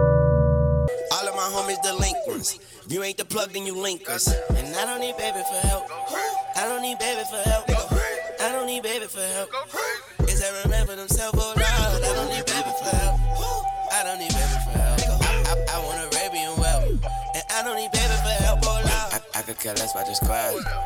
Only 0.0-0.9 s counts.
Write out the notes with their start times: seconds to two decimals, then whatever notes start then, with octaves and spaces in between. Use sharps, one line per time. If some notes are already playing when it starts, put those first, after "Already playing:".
Already playing: D2 C3 D#3 B4 D5
0.33 D2